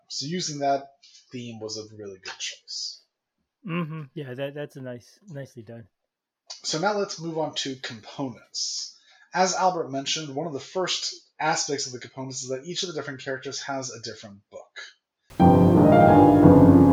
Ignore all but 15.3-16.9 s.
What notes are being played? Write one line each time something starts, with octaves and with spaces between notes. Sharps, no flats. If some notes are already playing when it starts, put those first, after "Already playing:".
G1 F2 C3 F3 G5
A#1 G#2 D#3
D#5
F5
G5
G1 G2 D#3 G#5
G1 F2 C#3 F3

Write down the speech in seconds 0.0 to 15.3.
So using that theme was a really good choice. Mm-hmm. Yeah, that that's a nice, nicely done. So now let's move on to components. As Albert mentioned, one of the first aspects of the components is that each of the different characters has a different book.